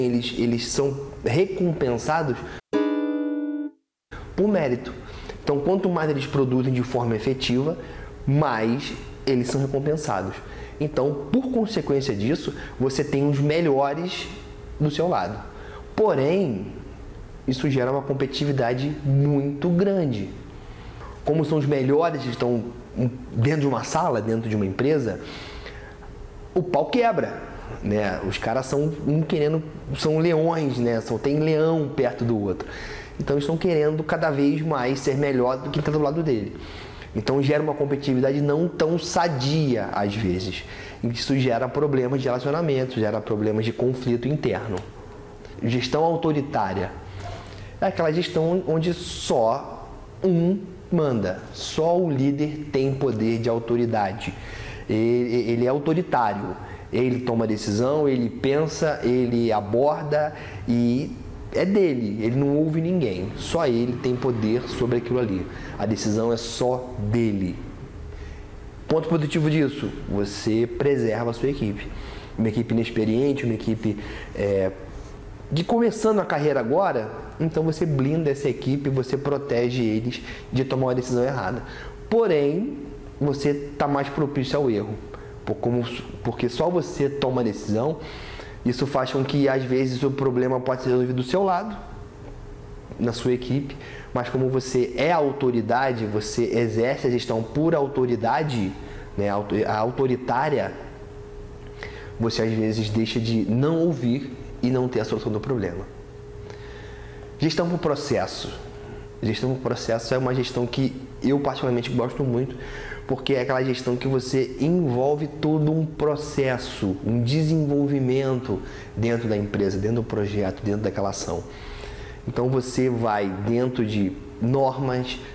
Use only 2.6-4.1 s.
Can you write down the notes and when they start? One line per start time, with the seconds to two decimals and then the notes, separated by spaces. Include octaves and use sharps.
2.73 D4 D#4 G#4 B4